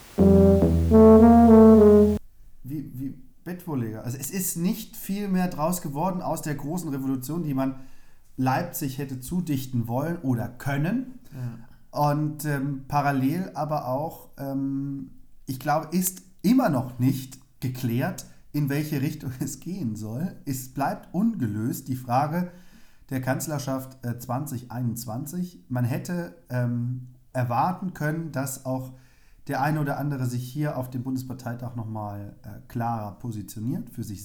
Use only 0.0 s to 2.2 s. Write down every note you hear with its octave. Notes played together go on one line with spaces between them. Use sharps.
F2 G3
E2
A3
A#3
A3
G#3